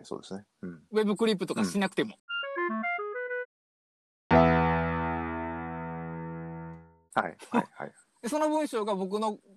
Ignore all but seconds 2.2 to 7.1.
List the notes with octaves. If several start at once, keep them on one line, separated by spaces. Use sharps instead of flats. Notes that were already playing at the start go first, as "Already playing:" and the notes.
F6
C#5
F4
A3
F5
G#4
B4
B4
E2 B3 E5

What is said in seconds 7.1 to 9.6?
はいはいはい。でその文章が僕の